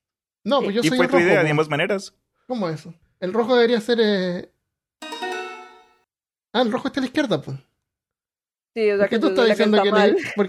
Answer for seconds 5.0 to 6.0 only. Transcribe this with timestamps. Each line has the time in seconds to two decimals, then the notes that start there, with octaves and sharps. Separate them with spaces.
5.02 D#4
5.12 A#4
5.22 F#4
5.32 A4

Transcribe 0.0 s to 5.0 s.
No, pues yo Y soy fue el tu rojo. idea de ambas maneras. ¿Cómo eso? El rojo debería ser... eh,